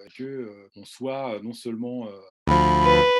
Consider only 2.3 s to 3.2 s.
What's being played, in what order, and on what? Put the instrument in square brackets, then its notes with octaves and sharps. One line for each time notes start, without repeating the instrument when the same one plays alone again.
[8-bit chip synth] D2 F3 [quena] B5
[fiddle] B4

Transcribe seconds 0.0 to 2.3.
que euh, on soit non seulement